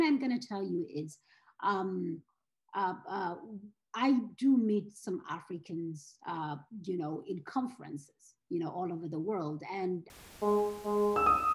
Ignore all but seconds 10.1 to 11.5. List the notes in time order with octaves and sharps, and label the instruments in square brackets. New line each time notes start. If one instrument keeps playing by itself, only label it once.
[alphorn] G#3
G#3
[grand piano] E6
D#6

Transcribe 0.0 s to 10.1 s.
i'm going to tell you is um, uh, uh, I do meet some Africans, uh, you know, in conferences, you know, all over the world. And